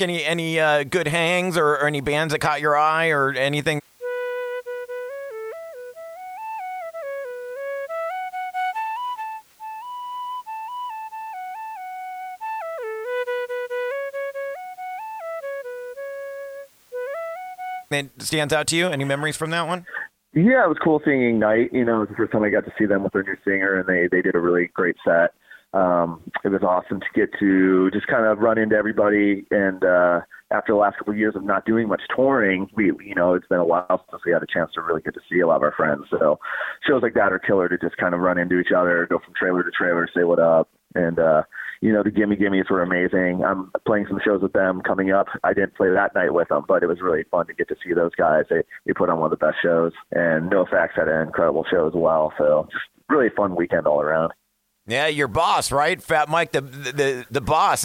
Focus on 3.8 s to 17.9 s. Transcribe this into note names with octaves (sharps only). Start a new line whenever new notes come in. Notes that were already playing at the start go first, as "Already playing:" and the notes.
B4
B4
B4
C#5
A4
E5
B4
E5
F#5
A5
F#5
E5
E5
C#5
B4
C#5
E5
F#5
F#5
F#5
A5
B5
A5
A5
B5
A5
B5
A5
A5
F#5
A5
F#5
A5
E5
B4
A4
B4
B4
B4
B4
C#5
C#5
C#5
F#5
F#5
A5
E5
C#5
B4
C#5
B4
C#5
E5
F#5
F#5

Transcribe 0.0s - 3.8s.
Any any uh, good hangs or, or any bands that caught your eye or anything